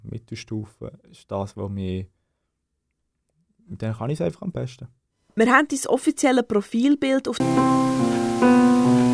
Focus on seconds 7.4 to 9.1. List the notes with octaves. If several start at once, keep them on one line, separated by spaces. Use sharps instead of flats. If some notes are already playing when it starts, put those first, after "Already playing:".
Already playing: C3 E3 C4
C4
A#2
B3
B2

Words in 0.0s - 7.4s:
Mittelstufe, ist das, was mich, mit denen kann ich es einfach am besten. Wir haben dein offizielle Profilbild auf